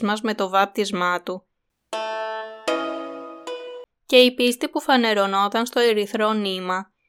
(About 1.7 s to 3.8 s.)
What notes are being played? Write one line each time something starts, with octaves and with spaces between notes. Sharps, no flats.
A3
E3 C#4 D#5
B4